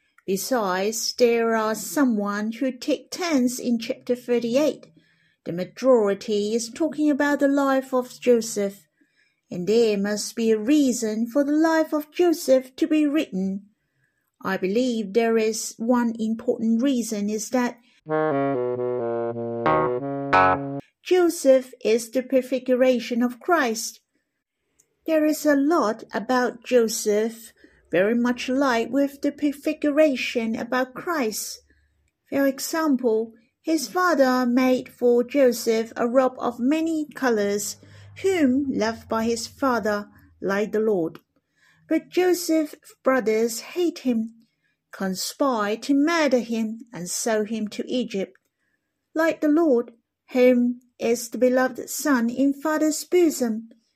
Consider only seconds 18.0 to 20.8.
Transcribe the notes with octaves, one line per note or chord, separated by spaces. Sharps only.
D#3
C#3
B2
B2
A#2
A#2
D#2 B2 D#3
C#3
F#2 F#3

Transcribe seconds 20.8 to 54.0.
Joseph is the prefiguration of Christ. There is a lot about Joseph very much like with the prefiguration about Christ. For example, his father made for Joseph a robe of many colors whom loved by his father like the Lord. But Joseph's brothers hate him, conspire to murder him, and sell him to Egypt. Like the Lord, whom is the beloved son in father's bosom.